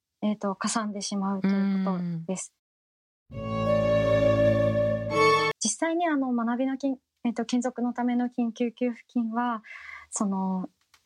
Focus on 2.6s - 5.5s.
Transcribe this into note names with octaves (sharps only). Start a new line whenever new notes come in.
A1 C#5
D5
D#3 A4 C#6